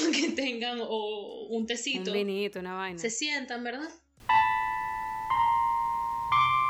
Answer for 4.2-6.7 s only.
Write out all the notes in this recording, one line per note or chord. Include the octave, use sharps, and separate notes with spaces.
A5 B5
A#5 C6
C6 D6